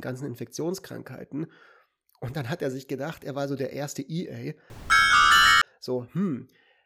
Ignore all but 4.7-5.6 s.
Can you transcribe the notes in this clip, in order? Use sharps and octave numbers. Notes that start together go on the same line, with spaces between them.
E6 F6 G6 G#6 C#7
D6 D#6 F6 F#6
D#6 F6 A6 F#7
E6 A#6 C#7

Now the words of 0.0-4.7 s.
ganzen Infektionskrankheiten. Und dann hat er sich gedacht, er war so der erste EA,